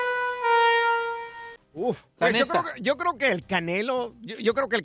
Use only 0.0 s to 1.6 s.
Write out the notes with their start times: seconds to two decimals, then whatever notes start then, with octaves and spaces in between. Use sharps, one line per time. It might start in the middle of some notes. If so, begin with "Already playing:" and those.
Already playing: B4
0.44 A#4